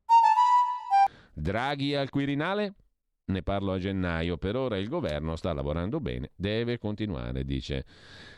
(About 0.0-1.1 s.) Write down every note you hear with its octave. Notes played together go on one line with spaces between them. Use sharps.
A#5
A5
B5
G5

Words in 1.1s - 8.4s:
Draghi al Quirinale? ne parlo a gennaio. Per ora il governo sta lavorando bene, deve continuare, dice